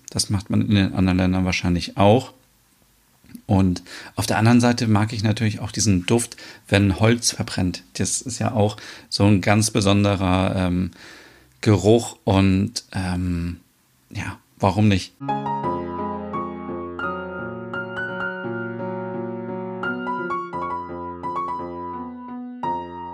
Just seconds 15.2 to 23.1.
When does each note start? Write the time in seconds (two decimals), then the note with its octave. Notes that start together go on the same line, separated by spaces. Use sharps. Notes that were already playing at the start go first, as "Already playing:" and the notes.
Already playing: C#3
15.28 G#3 G#5
15.46 A#5
15.63 F2 B5
15.98 G#3
16.33 F2 C#6
16.68 F2
16.99 F6
17.03 F#3 D#6
17.38 A#2
17.73 F#3 F6
17.97 F#6
18.08 F#3
18.20 F6
18.44 A#2
18.79 F#3
19.14 A#2
19.48 F#3
19.83 B3 F6
20.07 B5
20.18 F3
20.30 C#6
20.53 F2 B5
20.62 C#6
20.70 B5
20.89 F2
21.23 F2 B5
21.36 C#6
21.48 B5
21.59 F2
21.93 B3
22.28 B3
22.63 F2 A#5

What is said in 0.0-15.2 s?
Das macht man in den anderen Ländern wahrscheinlich auch. Und auf der anderen Seite mag ich natürlich auch diesen Duft, wenn Holz verbrennt. Das ist ja auch so ein ganz besonderer ähm, Geruch und ähm, ja, warum nicht?